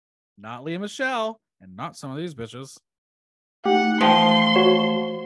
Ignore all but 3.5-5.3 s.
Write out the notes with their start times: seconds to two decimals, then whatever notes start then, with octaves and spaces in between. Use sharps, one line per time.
3.65 A3 D#4 G4 F#5
4.01 E3 F3 A3 F5 G5 C6 D#6
4.55 F#4 C#5 E7